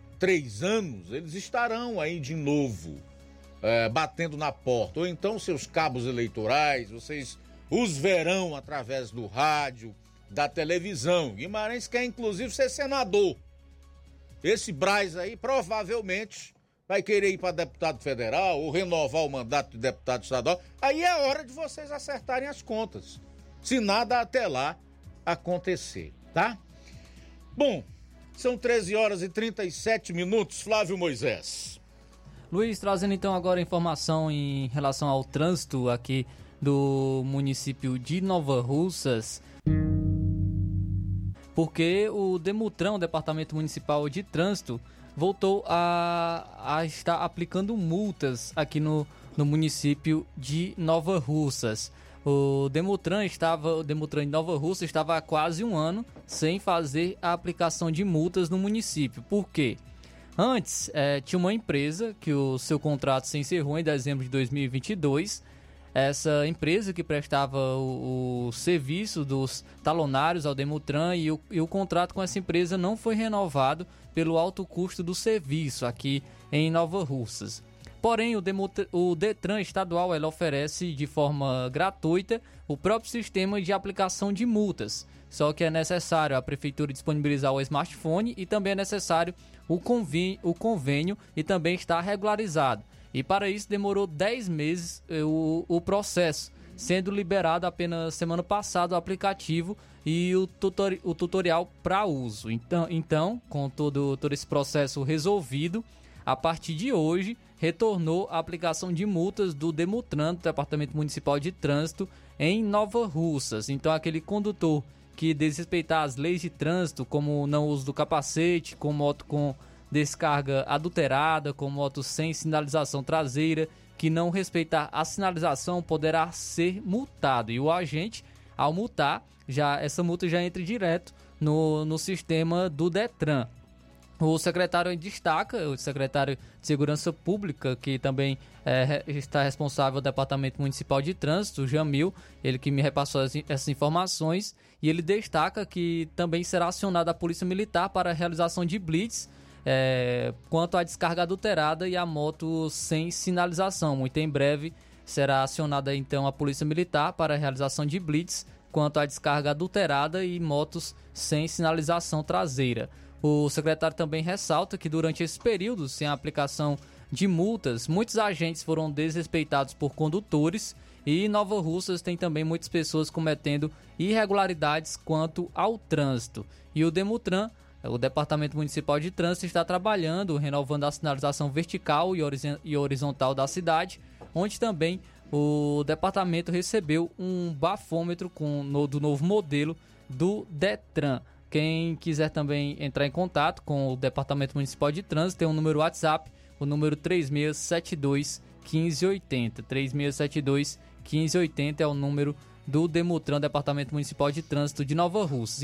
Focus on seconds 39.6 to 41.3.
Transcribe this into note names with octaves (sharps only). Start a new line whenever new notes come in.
G1 F#2 D#3